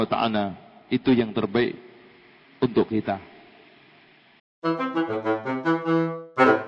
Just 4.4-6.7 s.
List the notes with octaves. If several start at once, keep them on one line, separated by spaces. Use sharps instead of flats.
E3
C4
E3
A2
A2
C3
E3
E3
C3
A2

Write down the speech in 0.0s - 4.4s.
wa taala, itu yang terbaik untuk kita.